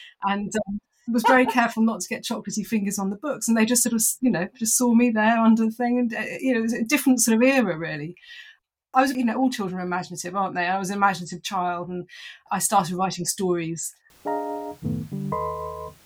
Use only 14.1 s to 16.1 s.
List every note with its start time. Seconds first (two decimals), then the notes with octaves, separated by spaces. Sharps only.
14.25 D4 G#4 D#5 F5 A#5
14.82 C2 F#2 A2 D#3 A3 B3
15.12 D3 G3
15.32 D#2 A4 B4 D#5 B5 C6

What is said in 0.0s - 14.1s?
and um, was very careful not to get chocolatey fingers on the books. And they just sort of, you know, just saw me there under the thing, and uh, you know, it was a different sort of era, really. I was, you know, all children are imaginative, aren't they? I was an imaginative child, and I started writing stories